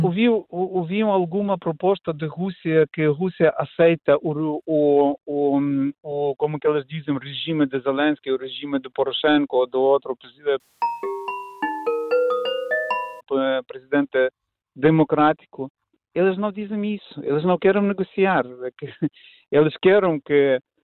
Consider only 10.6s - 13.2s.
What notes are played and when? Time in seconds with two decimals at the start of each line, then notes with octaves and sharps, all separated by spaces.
10.82 A#5
11.03 G4
11.28 B5
11.62 D#4
11.87 A#4
12.11 B4
12.30 D#6
12.45 C5
12.71 D#5
12.90 B5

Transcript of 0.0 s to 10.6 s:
ouviu, ouviam alguma proposta de Rússia que a Rússia aceita o, o, o, o, como que eles dizem, regime de Zelensky, o regime de Poroshenko ou do outro